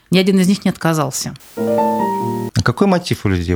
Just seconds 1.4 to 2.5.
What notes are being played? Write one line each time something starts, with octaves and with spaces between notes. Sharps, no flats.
A2 A#4
D5
A2 A5
G3 A#5
A#2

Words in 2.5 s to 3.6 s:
А какой мотив у людей?